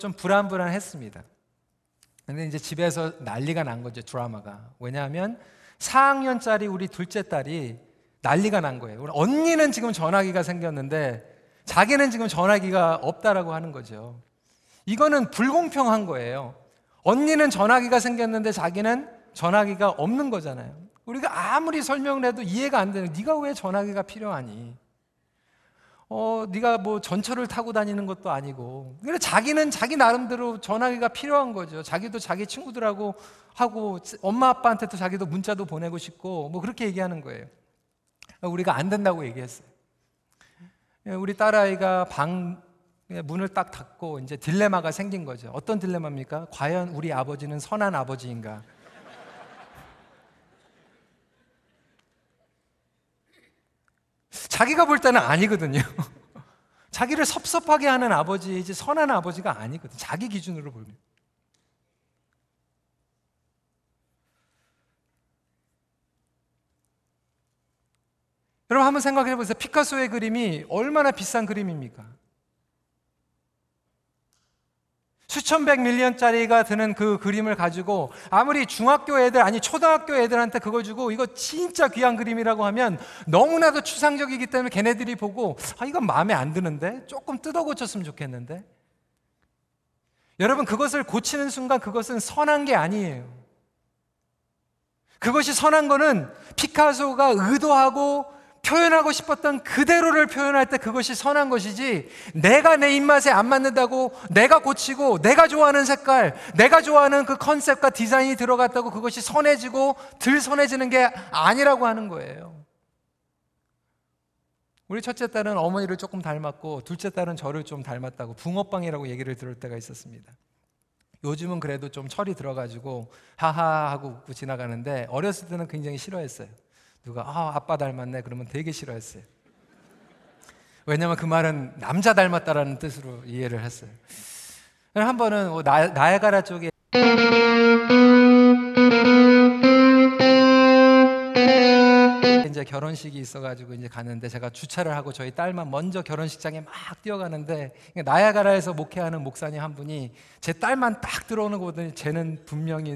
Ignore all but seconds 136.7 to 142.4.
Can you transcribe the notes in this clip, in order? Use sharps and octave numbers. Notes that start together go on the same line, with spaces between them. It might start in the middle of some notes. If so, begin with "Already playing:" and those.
B3
A#3
A#3
A#3
B3
B3
A#3
B3
C4
C4
B3
C4
B3
B3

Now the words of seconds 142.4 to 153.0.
이제 결혼식이 있어가지고 이제 갔는데 제가 주차를 하고 저희 딸만 먼저 결혼식장에 막 뛰어가는데 나야가라에서 목회하는 목사님 한 분이 제 딸만 딱 들어오는 거 보더니 쟤는 분명히